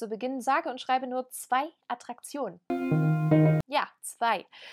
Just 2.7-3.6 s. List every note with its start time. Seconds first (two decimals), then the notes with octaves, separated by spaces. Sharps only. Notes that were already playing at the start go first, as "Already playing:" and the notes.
Already playing: C4 F4
2.91 D#3
3.31 D#3 D#4
3.45 D#4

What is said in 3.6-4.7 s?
Ja, zwei.